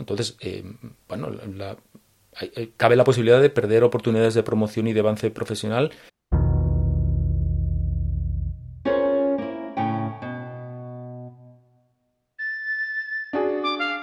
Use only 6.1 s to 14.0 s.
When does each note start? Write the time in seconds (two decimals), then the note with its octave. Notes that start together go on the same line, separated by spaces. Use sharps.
6.32 A#1 E2 B2 D#3
8.85 C#4 F4 G#4 A#4 C5 C#5
9.38 A#3 E4
9.77 A2 C#3 C#4 G5
10.22 B2
12.39 A6
13.33 D4 F#4 G#4
13.63 D6
13.79 F5